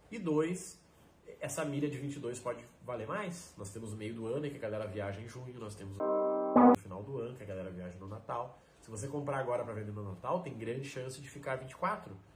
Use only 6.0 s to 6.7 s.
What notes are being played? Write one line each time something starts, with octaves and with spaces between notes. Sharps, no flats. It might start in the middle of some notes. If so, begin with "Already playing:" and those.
Already playing: D#3 G3 C4
B3